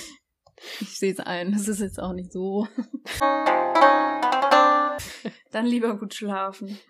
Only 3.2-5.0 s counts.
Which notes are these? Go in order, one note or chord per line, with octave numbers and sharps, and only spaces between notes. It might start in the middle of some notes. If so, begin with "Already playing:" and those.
Already playing: C#4 D#4
C3 F3 G#3
E4
C#4 D#4
B3
C4
C#4
C4 D4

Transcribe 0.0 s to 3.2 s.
Ich sehe es ein. Das ist jetzt auch nicht so.